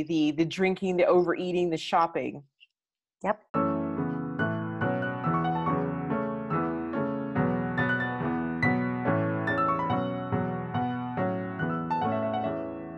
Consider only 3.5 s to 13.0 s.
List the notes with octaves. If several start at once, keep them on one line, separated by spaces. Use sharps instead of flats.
F#2 E3 A3 C#4 E6
C#3 E3 B3
A2 E3 A3 F#6
B2 F#3 C#4 F#6
F#6
E2 E3 B3 E6
C#6
F#5
A5
E2 C#3 F#3 B3 C#6
C#3 A3 C#4
E2 E3 B3 E6
C#3 A3 C#4
E2 B2 F#3 B3
B2 F#3 B3 A6
F#6
A6
E2 E3 B3
B2 F#3 B3 B6
A2 E3 A3 C#4
E2 E3 C#4 A6
E6
C#6
B5
B2 F#3 C#4 F#5
E2 B2 F#3
B2 B3 F#5
A2 F#3 C#4
E2 E3 B3 F#6
E6
A5
A2 A3 C#4 F#5
E5
E5
F#5
E2 E3 C#4 E5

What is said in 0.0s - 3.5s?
the the drinking, the overeating, the shopping. Yep.